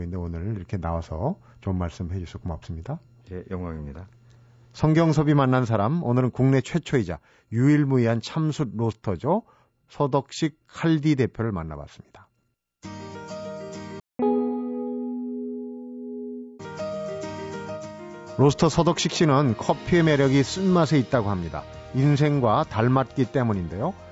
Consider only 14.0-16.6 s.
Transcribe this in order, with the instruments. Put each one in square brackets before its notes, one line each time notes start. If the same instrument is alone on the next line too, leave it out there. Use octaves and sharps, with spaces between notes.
[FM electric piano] B3 G#4